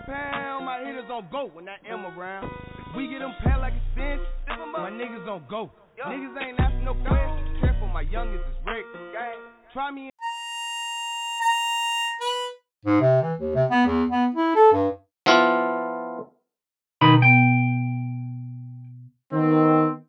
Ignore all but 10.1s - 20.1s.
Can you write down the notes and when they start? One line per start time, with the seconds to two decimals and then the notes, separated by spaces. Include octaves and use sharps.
10.22 A#5
11.41 A#5
12.21 B4
12.85 G#2
13.01 C3
13.22 E3
13.38 D#2
13.55 C3
13.70 B3
13.86 E2
14.10 B3
14.35 E4
14.55 A4
14.72 G2
15.26 F3 B3 E4 F4
17.01 B2 D#3 D#4 B5
17.22 B3 G5
19.32 D#3 B3 C4